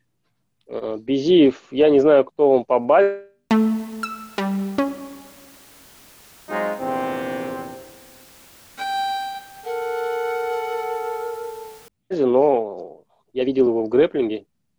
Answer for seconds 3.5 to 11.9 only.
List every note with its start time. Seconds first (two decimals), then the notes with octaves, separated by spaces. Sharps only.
3.51 A3
4.03 E6
4.38 G3
4.78 C#4
6.49 F#3 G#3 C4 D#4 F4
6.80 A#1 E2 C3 C4
8.78 G5
9.65 A4 A#4 F#5